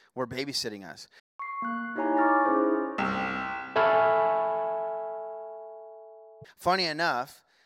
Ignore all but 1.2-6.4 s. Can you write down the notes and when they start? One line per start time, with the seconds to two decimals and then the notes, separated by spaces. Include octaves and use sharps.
1.39 C#6 C7
1.62 A#3 F#6
1.96 D#4 E4 G4 C#5 G#5 A#5
2.17 C#6 D6 F6 A6 A#6
2.45 C#4 D#4 E4 G#4 C5
2.98 C2
3.76 A4 E5 G#5 B5 C#6 F6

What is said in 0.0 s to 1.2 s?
were babysitting us.